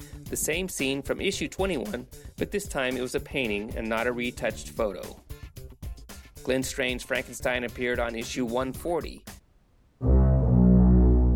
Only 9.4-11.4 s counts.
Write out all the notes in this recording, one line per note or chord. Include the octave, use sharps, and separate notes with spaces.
C2
B1